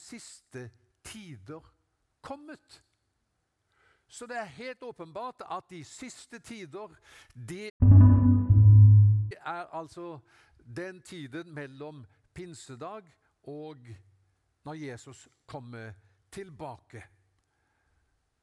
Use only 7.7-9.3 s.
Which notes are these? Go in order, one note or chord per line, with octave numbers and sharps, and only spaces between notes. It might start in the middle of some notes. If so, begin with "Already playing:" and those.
G2 B3
C#4
B3
G#2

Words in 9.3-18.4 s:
er altså den tiden mellom pinsedag og når Jesus kommer tilbake.